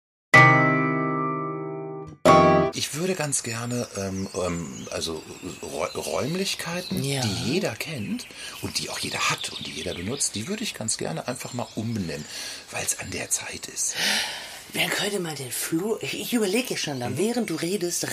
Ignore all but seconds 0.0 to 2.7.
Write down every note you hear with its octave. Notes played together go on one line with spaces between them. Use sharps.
C3 D#3 C4 E4 D#5 D6 B6 C#7
F2 D#3 B3 E4 G4 D#5 C#6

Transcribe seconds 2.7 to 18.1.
ich würde ganz gerne, ähm, ähm, also Räu- Räumlichkeiten, Ja. die jeder kennt und die auch jeder hat und die jeder benutzt, die würde ich ganz gerne einfach mal umbenennen, weil es an der Zeit ist. Dann könnte man den Flur, ich, ich überlege schon, Mhm. dann, während du redest,